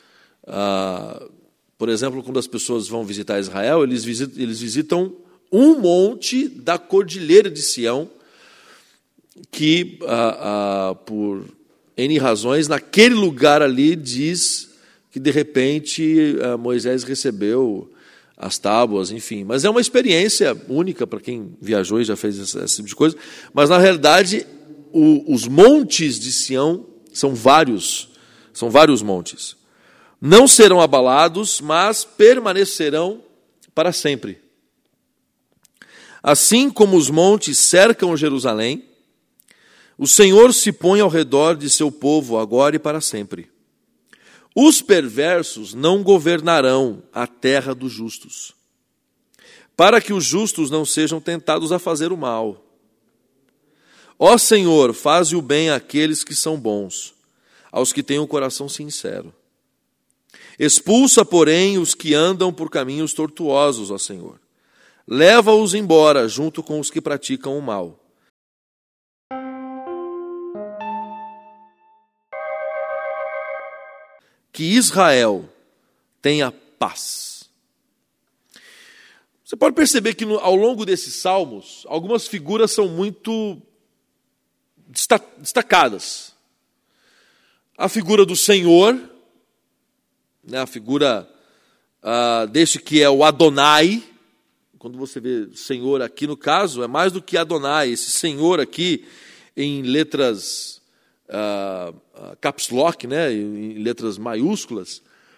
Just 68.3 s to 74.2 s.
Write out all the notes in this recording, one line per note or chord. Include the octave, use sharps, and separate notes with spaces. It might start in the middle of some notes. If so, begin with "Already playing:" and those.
C4
F4
G#3
A5
C#5 D#5 G5 C6 C#6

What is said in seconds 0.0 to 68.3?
Ah, por exemplo, quando as pessoas vão visitar Israel, eles visitam, eles visitam um monte da cordilheira de Sião, que ah, ah, por N razões, naquele lugar ali diz que de repente Moisés recebeu as tábuas, enfim. Mas é uma experiência única para quem viajou e já fez esse, tipo de coisa. Mas na realidade os montes de Sião são vários, são vários montes. Não serão abalados, mas permanecerão para sempre. Assim como os montes cercam Jerusalém, o Senhor se põe ao redor de seu povo agora e para sempre. Os perversos não governarão a terra dos justos, para que os justos não sejam tentados a fazer o mal. Ó Senhor, faze o bem àqueles que são bons, aos que têm o um coração sincero. Expulsa, porém, os que andam por caminhos tortuosos, ó Senhor. Leva-os embora junto com os que praticam o mal.